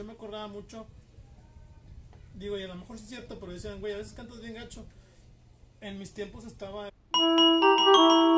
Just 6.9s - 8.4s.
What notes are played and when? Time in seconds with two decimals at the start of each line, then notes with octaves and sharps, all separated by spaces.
7.14 E4 B5
7.38 B5
7.62 G4 A#5
7.78 B5
7.86 G4
7.94 E4 C#6
8.10 B5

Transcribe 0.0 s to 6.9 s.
me acordaba mucho, digo, y a lo mejor sí es cierto, pero decían, güey, a veces cantas bien gacho. En mis tiempos estaba